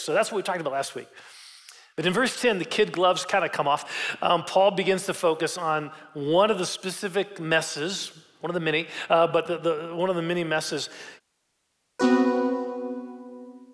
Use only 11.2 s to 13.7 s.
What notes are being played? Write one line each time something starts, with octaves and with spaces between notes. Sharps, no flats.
B3 C4 F#4 B4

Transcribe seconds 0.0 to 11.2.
So that's what we talked about last week. But in verse 10, the kid gloves kind of come off. Um, Paul begins to focus on one of the specific messes one of the many, uh, but the, the, one of the many messes,